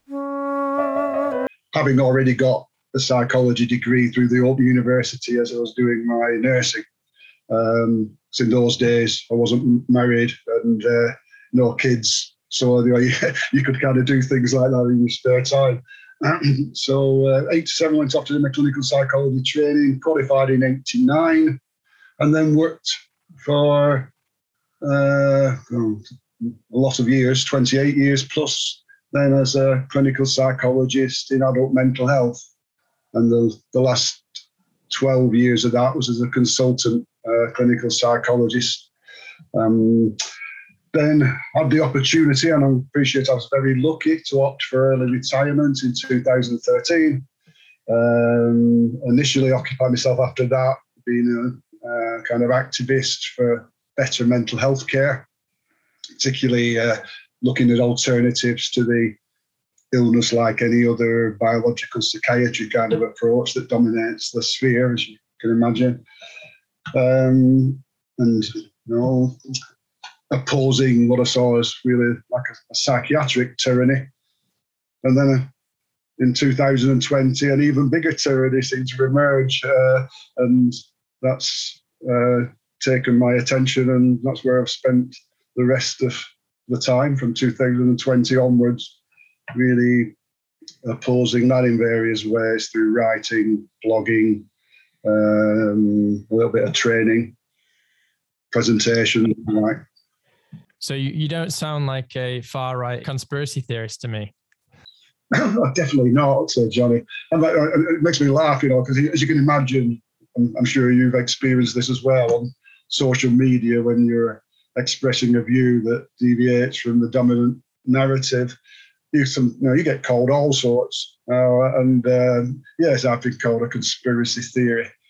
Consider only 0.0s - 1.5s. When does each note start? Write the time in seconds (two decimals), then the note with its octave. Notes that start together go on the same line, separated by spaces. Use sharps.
0.08 C#4
0.78 D5 E5
0.96 D5 E5
1.14 C#5 D#5
1.31 C4 B4 C#5